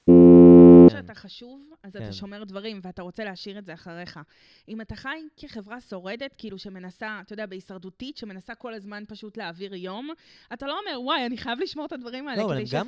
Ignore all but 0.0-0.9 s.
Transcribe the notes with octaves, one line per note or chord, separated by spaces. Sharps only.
F2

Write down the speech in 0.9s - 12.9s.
שאתה חשוב, אז כן. אתה שומר דברים ואתה רוצה להשאיר את זה אחריך. אם אתה חי כחברה שורדת, כאילו שמנסה, אתה יודע, בהישרדותית, שמנסה כל הזמן פשוט להעביר יום, אתה לא אומר, וואי, אני חייב לשמור את הדברים האלה, לא, אבל כדי הם גם,